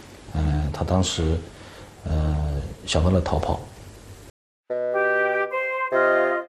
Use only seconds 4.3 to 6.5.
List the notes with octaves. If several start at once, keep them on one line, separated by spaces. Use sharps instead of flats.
B2
G4
C5
C3 F4 D#5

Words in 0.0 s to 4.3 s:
嗯，他当时，呃，想到了逃跑，